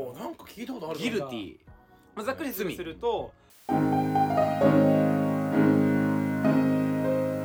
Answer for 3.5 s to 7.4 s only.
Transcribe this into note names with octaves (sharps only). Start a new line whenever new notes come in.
G#2 D#3 G#3 C4 D#4 G5
G5
G5
F5
D#5
G#2 D#3 G#3 C4 D#4 C#5
G#2 D#3 G#3 C4 D#4
G#2 D#3 G#3 C4 D#4 D#5
C5